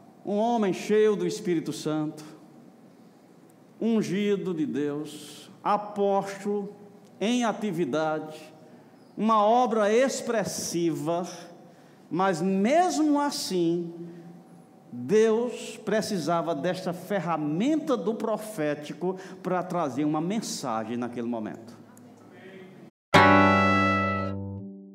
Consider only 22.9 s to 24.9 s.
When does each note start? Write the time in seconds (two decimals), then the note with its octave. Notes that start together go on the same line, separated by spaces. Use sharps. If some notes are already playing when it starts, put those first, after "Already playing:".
23.14 G2 G3 C#4 D4 F#4 E5